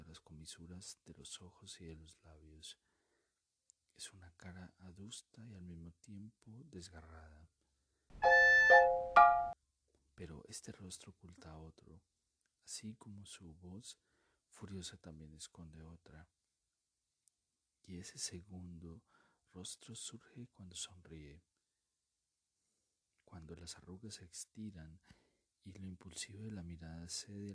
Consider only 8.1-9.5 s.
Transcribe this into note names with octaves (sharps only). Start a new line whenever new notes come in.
C5 F5 G#5 A5
C5 F5 G#5
F5 G#5 D6 F6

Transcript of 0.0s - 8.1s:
las comisuras de los ojos y de los labios. Es una cara adusta y al mismo tiempo desgarrada,